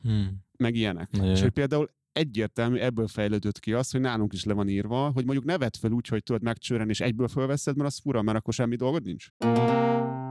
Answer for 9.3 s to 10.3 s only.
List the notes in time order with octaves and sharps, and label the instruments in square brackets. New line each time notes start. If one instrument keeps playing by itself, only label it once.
[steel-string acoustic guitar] A#2 [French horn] A#3
[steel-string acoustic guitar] B2
C3